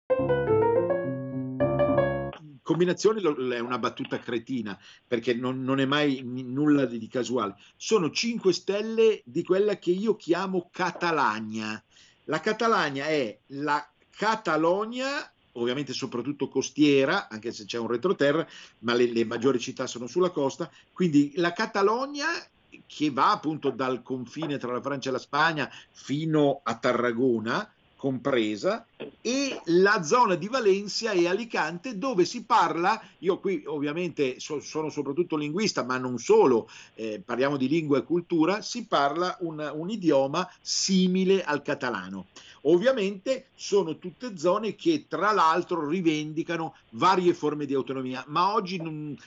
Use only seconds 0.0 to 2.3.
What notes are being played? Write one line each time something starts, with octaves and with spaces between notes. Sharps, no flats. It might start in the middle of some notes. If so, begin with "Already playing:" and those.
C5
C#2
B4
A2 A4
A#4
F3 C5
C#5
C3
C3
C#2 D5
D5
C#2
C#5